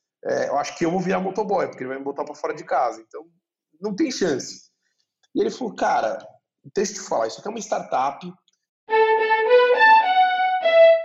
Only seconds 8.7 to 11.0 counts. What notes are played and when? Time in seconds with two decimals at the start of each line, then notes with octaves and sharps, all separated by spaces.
8.91 A4
9.19 A4
9.47 B4
9.76 A5
10.05 F#5
10.63 E5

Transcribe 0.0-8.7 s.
é, eu acho que eu vou virar motoboy, porque ele vai me botar para fora de casa. Então, não tem chance. E ele falou, cara, deixa eu te falar, isso aqui é uma startup.